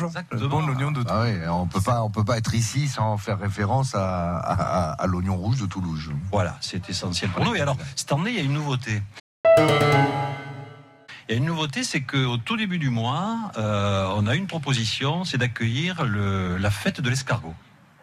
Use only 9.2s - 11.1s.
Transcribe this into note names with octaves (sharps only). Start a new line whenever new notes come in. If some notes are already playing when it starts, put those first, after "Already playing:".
E5
D#3
D3
D3
C#3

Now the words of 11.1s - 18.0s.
Il y a une nouveauté, c'est qu'au tout début du mois, euh, on a une proposition, c'est d'accueillir le- la fête de l'escargot.